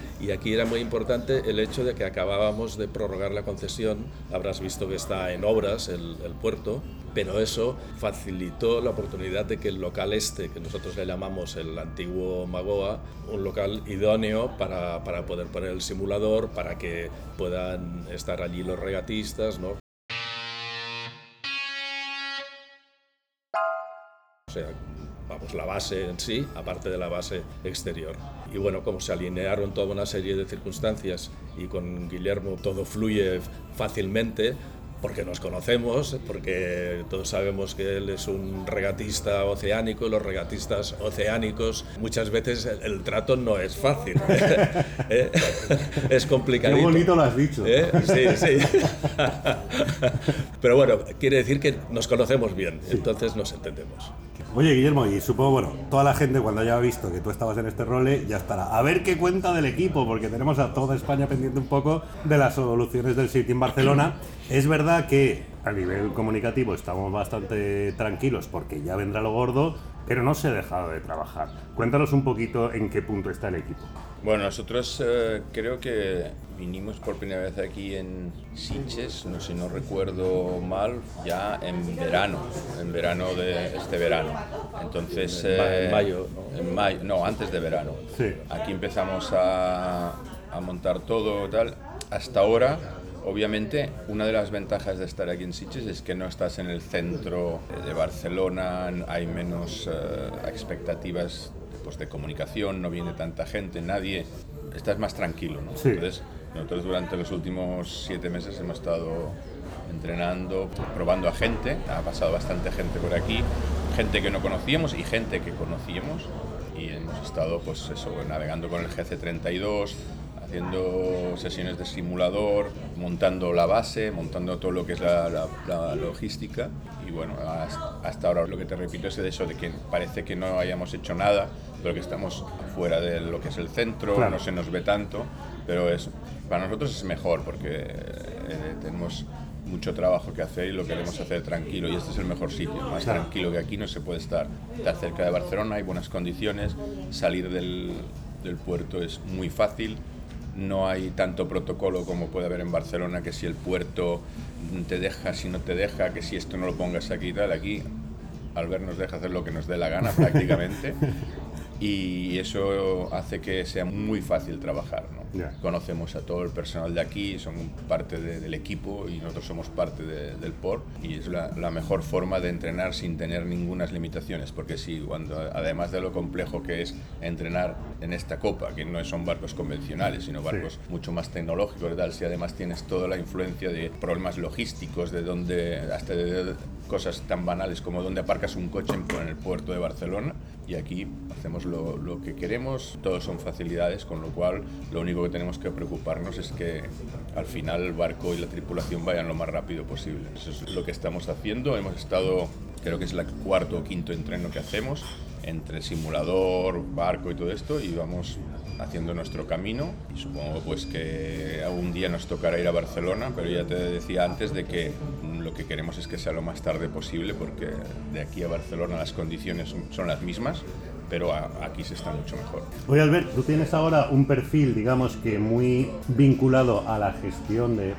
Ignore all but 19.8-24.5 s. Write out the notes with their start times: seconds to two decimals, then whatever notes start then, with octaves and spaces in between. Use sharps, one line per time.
20.10 A#2
21.44 C#4
23.54 E5 F#5 G#5 C6 D#6 F6